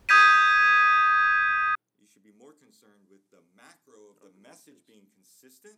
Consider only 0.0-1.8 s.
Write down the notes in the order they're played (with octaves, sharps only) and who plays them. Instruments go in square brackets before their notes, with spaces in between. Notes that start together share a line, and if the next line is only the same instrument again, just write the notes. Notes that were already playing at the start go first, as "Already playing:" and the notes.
[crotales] D#6 G6 G#6 B6 D#7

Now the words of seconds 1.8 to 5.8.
you should be more concerned with the macro of the, message, message. being consistent.